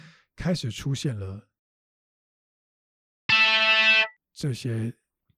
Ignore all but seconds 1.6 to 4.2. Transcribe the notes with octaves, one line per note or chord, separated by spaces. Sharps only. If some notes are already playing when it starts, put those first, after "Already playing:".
A4 E5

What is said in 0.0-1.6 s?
开始出现了